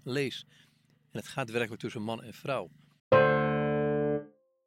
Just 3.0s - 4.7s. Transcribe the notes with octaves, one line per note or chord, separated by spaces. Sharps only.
D2 D3 C5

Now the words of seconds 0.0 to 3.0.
lees en het gaat werkelijk tussen man en vrouw,